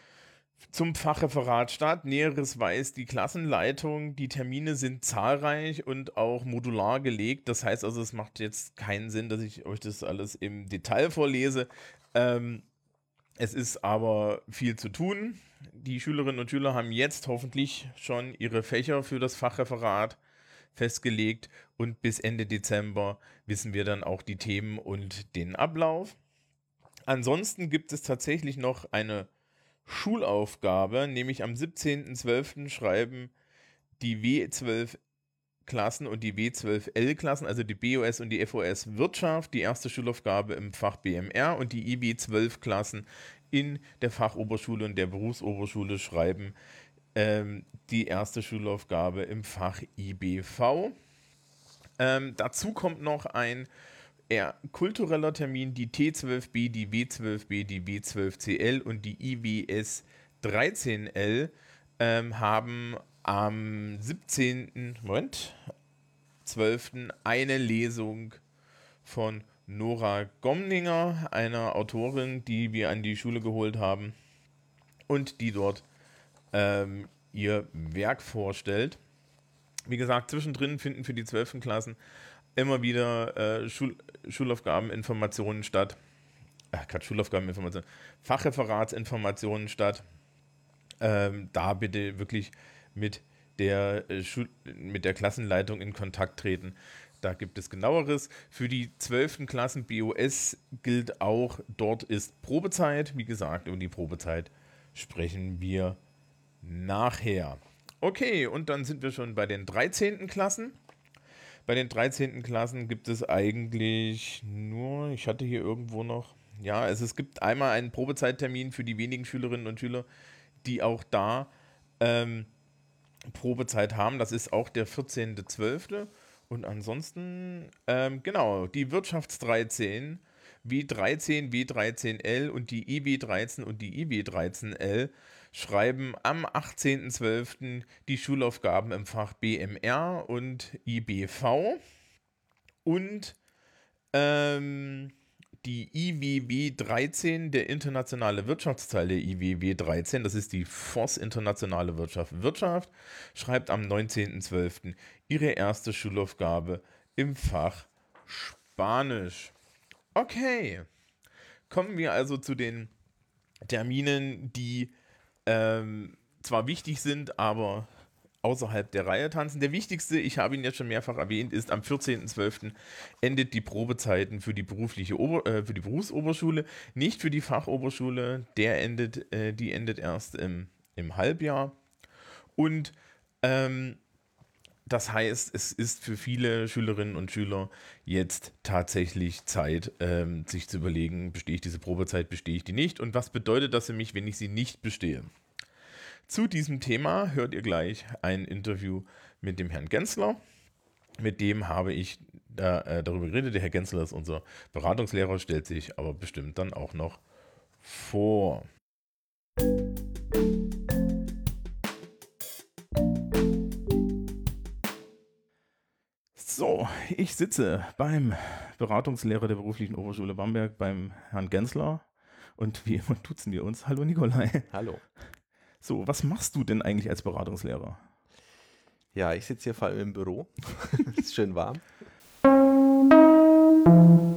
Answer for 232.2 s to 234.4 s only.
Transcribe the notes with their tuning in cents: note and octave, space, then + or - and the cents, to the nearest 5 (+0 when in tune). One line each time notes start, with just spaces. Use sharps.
C#4 -40
D#4 +30
E3 +45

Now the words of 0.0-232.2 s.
zum Fachreferat statt. Näheres weiß die Klassenleitung. Die Termine sind zahlreich und auch modular gelegt. Das heißt also, es macht jetzt keinen Sinn, dass ich euch das alles im Detail vorlese. Ähm, es ist aber viel zu tun. Die Schülerinnen und Schüler haben jetzt hoffentlich schon ihre Fächer für das Fachreferat festgelegt und bis Ende Dezember wissen wir dann auch die Themen und den Ablauf. Ansonsten gibt es tatsächlich noch eine Schulaufgabe, nämlich am 17.12. schreiben die W12 Klassen und die W12L Klassen, also die BOS und die FOS Wirtschaft, die erste Schulaufgabe im Fach BMR und die IB12 Klassen in der Fachoberschule und der Berufsoberschule schreiben ähm, die erste Schulaufgabe im Fach IBV. Ähm, dazu kommt noch ein eher kultureller Termin die T12B, die W12B, die W12CL und die IWS 13L ähm, haben am 17. Moment, 12. eine Lesung von Nora Gomninger, einer Autorin, die wir an die Schule geholt haben und die dort ähm, ihr Werk vorstellt. Wie gesagt, zwischendrin finden für die 12. Klassen immer wieder äh, Schul Schulaufgabeninformationen statt. Ach, Quatsch, Schulaufgabeninformationen. Fachreferatsinformationen statt. Ähm, da bitte wirklich mit der, äh, mit der Klassenleitung in Kontakt treten. Da gibt es genaueres. Für die 12. Klassen BOS gilt auch, dort ist Probezeit. Wie gesagt, über die Probezeit sprechen wir nachher. Okay, und dann sind wir schon bei den 13. Klassen. Bei den 13. Klassen gibt es eigentlich nur, ich hatte hier irgendwo noch, ja, also es gibt einmal einen Probezeittermin für die wenigen Schülerinnen und Schüler, die auch da ähm, Probezeit haben. Das ist auch der 14.12. Und ansonsten, ähm, genau, die Wirtschafts 13, W13, W13L und die IW13 und die IW13L schreiben am 18.12. die Schulaufgaben im Fach BMR und IBV. Und ähm, die IWW 13, der internationale Wirtschaftsteil der IWW 13, das ist die FOS Internationale Wirtschaft Wirtschaft, schreibt am 19.12. ihre erste Schulaufgabe im Fach Spanisch. Okay, kommen wir also zu den Terminen, die ähm, zwar wichtig sind, aber außerhalb der Reihe tanzen. Der wichtigste, ich habe ihn jetzt schon mehrfach erwähnt, ist am 14.12. endet die Probezeiten für die berufliche Ober äh, für die Berufsoberschule, nicht für die Fachoberschule. Der endet, äh, die endet erst im, im Halbjahr. Und ähm, das heißt, es ist für viele Schülerinnen und Schüler jetzt tatsächlich Zeit, ähm, sich zu überlegen, bestehe ich diese Probezeit, bestehe ich die nicht und was bedeutet das für mich, wenn ich sie nicht bestehe. Zu diesem Thema hört ihr gleich ein Interview mit dem Herrn Gensler. Mit dem habe ich da, äh, darüber geredet. Der Herr Gensler ist unser Beratungslehrer, stellt sich aber bestimmt dann auch noch vor. So, ich sitze beim Beratungslehrer der beruflichen Oberschule Bamberg, beim Herrn Gensler. Und wie immer duzen wir uns. Hallo Nikolai. Hallo. So, was machst du denn eigentlich als Beratungslehrer? Ja, ich sitze hier vor allem im Büro. ist schön warm.